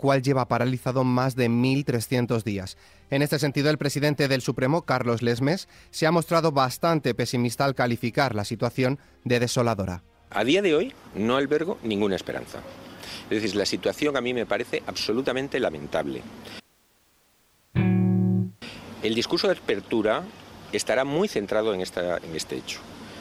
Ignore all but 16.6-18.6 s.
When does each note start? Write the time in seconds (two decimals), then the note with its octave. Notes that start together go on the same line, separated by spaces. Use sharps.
17.75 A2 F#3